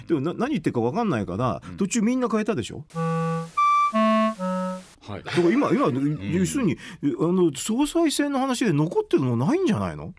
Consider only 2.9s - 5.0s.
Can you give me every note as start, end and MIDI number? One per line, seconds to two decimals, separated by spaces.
2.95 3.43 52
3.58 3.87 86
3.94 4.28 57
4.38 4.77 54